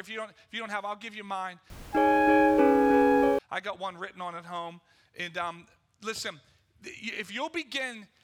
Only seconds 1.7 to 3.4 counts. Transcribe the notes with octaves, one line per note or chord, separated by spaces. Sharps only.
D#4 G#4 C#5 G#5
D#4 G#4 C#5
C#4 G#4 B4 G#5
C#4 G#4 B4
G#4 C#5